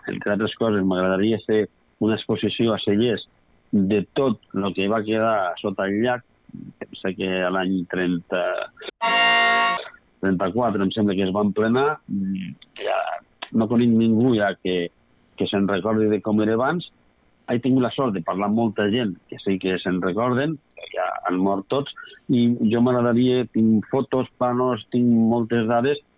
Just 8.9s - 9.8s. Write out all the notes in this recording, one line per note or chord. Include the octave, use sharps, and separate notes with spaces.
F5 A#5 C#6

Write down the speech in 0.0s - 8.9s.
entre altres coses, m'agradaria fer una exposició a Cellers de tot el que va quedar sota el llac, pensa que l'any 30,